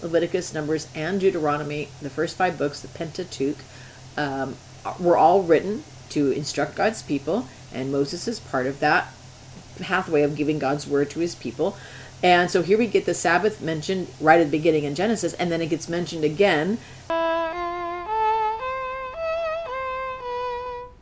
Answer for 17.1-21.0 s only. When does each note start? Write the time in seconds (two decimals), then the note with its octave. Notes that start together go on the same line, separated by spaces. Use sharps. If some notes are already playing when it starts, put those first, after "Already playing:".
Already playing: E4
17.55 F4
18.09 A4
18.63 C5
19.17 E5
19.69 C5
20.23 B4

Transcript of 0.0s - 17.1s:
Leviticus, Numbers, and Deuteronomy, the first five books, the Pentateuch, um, were all written to instruct God's people, and Moses is part of that pathway of giving God's word to his people. And so here we get the Sabbath mentioned right at the beginning in Genesis, and then it gets mentioned again